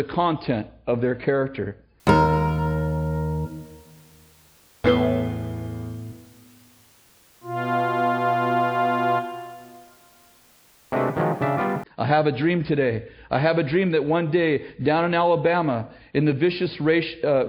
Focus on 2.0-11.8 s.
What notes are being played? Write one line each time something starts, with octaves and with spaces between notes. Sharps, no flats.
D#2 A#4
E2 A2 B3 E4 B4 C7 G7
B2 F4
C3 G#3 A3 D4 F#4 B4
D#3 F3 F#3 G#3
C#3 D4 E5
G3 B3 F4 D5